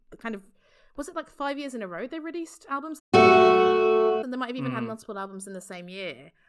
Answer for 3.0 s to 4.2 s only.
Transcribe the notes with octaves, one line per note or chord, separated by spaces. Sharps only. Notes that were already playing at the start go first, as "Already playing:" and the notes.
A3 F#4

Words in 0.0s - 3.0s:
kind of was it like five years in a row they released albums?